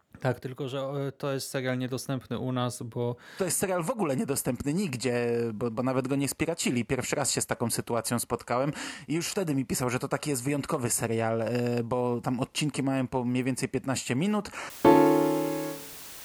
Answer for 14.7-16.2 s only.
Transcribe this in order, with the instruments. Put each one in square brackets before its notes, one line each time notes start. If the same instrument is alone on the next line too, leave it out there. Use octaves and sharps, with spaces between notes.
[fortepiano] D#3 C#4 F4 A4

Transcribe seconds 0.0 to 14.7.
Tak, tylko że e, to jest serial niedostępny u nas, bo... To jest serial w ogóle niedostępny nigdzie, bo, bo nawet go nie spiracili. Pierwszy raz się z taką sytuacją spotkałem i już wtedy mi pisał, że to taki jest wyjątkowy serial, e, bo tam odcinki mają po mniej więcej 15 minut.